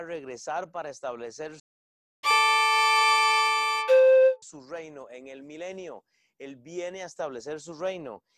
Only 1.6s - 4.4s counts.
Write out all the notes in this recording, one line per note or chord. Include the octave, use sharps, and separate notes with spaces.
A4 D6
C5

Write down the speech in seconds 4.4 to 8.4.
su reino en el milenio. Él viene a establecer su reino.